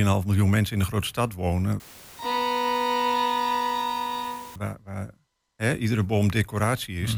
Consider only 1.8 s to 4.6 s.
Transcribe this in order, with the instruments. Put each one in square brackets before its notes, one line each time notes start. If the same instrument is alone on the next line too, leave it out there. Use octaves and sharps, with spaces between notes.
[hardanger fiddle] B3 A#5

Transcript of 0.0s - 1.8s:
3,5 miljoen mensen in een grote stad wonen.